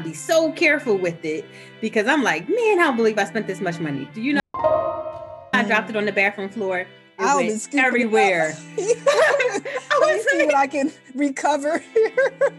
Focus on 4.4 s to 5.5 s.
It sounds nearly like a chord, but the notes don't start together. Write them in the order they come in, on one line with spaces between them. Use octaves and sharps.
C6 A#5 D#5 C#5 E5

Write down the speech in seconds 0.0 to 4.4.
to be so careful with it because I'm like, man, I don't believe I spent this much money. Do you know.